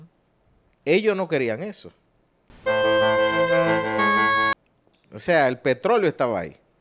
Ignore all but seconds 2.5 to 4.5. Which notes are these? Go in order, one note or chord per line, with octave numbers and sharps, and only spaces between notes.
A2 C5
A2
A2
A2
E3
E3
A2
A2
G#3 C#5
A2
A2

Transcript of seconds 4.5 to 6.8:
O sea, el petróleo estaba ahí.